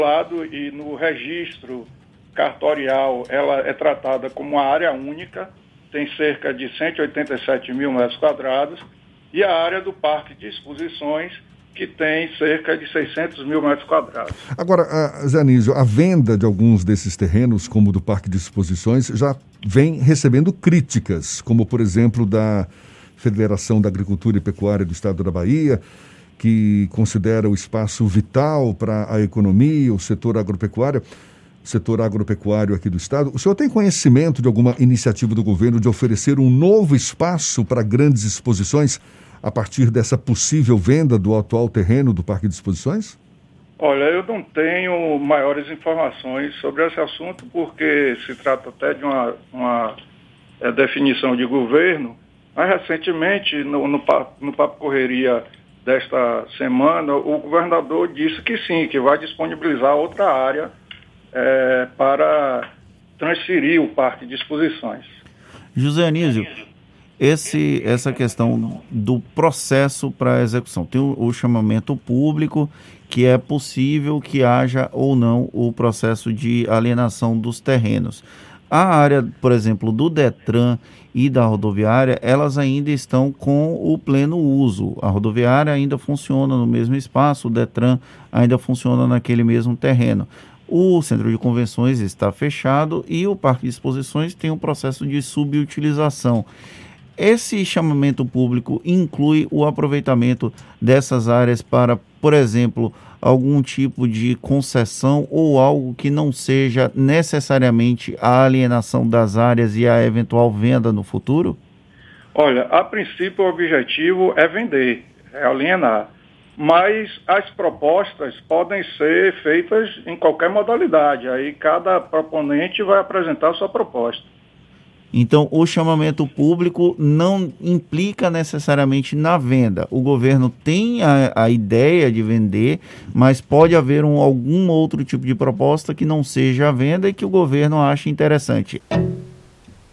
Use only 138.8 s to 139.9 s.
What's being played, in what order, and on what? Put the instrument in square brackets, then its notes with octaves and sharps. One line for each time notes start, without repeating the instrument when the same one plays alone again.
[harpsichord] C2 F2 E3 F#3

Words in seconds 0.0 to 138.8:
lado e no registro cartorial ela é tratada como uma área única, tem cerca de 187 mil metros quadrados, e a área do parque de exposições, que tem cerca de 600 mil metros quadrados. Agora, Zé Anísio, a venda de alguns desses terrenos, como o do Parque de Exposições, já vem recebendo críticas, como, por exemplo, da Federação da Agricultura e Pecuária do Estado da Bahia, que considera o espaço vital para a economia, o setor agropecuário, setor agropecuário aqui do Estado. O senhor tem conhecimento de alguma iniciativa do governo de oferecer um novo espaço para grandes exposições? A partir dessa possível venda do atual terreno do Parque de Exposições? Olha, eu não tenho maiores informações sobre esse assunto, porque se trata até de uma, uma é, definição de governo, mas recentemente, no, no, no Papo Correria desta semana, o governador disse que sim, que vai disponibilizar outra área é, para transferir o Parque de Exposições. José Anísio, esse, essa questão do processo para execução. Tem o, o, chamamento público, que é possível que haja ou não o processo de alienação dos terrenos. A área, por exemplo, do Detran e da rodoviária, elas ainda estão com o pleno uso. A rodoviária ainda funciona no mesmo espaço, o Detran ainda funciona naquele mesmo terreno. O centro de convenções está fechado e o parque de exposições tem um processo de subutilização. Esse chamamento público inclui o aproveitamento dessas áreas para, por exemplo, algum tipo de concessão ou algo que não seja necessariamente a alienação das áreas e a eventual venda no futuro? Olha, a princípio o objetivo é vender, é alienar. Mas as propostas podem ser feitas em qualquer modalidade. Aí cada proponente vai apresentar a sua proposta. Então, o chamamento público não implica necessariamente na venda. O governo tem a, a ideia de vender, mas pode haver um, algum outro tipo de proposta que não seja a venda e que o governo ache interessante.